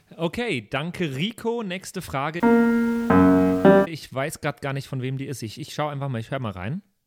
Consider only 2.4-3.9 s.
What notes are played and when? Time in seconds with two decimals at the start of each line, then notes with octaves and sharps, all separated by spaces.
2.43 A#3
3.10 F#2
3.65 G3